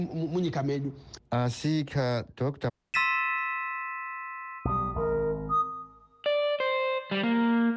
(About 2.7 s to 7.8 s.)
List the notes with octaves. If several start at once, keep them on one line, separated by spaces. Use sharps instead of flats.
C6 E6 A6 B6 D#7 E7
B1 G3 D#6
G#1 A#4
D#6
D5
C5
G3
A#3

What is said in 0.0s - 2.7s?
munyika medu. Asi ka dr.